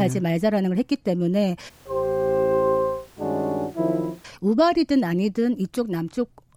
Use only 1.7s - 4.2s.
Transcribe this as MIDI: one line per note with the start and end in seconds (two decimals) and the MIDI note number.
1.88 3.01 33
1.88 3.01 67
1.88 3.01 72
3.19 3.67 43
3.19 3.67 51
3.19 3.67 56
3.19 3.67 61
3.19 3.67 62
3.19 3.67 66
3.75 4.11 51
3.75 4.11 53
3.75 4.11 54
3.75 4.11 60
3.75 4.11 64